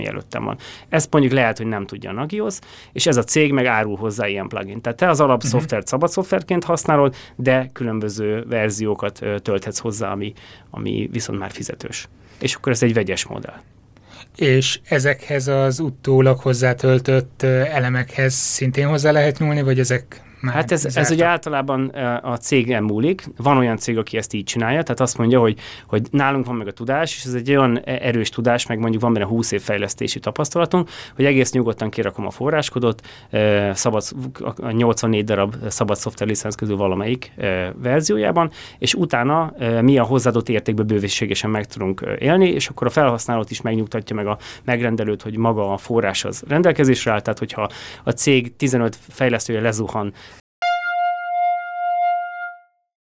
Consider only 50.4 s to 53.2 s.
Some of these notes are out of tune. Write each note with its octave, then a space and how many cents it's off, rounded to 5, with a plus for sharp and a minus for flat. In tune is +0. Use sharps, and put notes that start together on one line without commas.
F5 +15